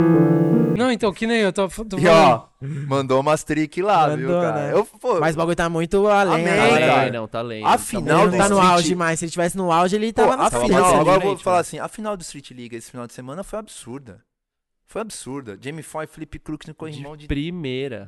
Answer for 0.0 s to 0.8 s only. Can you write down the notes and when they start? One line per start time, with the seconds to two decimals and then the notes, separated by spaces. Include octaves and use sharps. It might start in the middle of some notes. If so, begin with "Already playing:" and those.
Already playing: E3 F3
0.14 D3
0.53 A#3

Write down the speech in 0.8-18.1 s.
Não, então, que nem eu tô, tô E ó, mandou umas trick lá, viu, Mandou, cara? né? Eu, pô, Mas o bagulho tá muito além. Amém, tá agora. além, não, tá além. Afinal, Ele não tá no Street- auge mais. Se ele tivesse no auge, ele pô, tava na a tava final, agora eu vou falar assim, a final do Street League esse final de semana foi absurda. Foi absurda. Jamie Foy, Flip Crook no corrimão de Primeira.